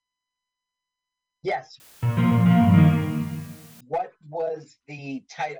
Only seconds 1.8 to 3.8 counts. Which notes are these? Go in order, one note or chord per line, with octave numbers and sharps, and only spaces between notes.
A#2
F3 A#3
A#2
F3 A#3
G2
D#3 A#3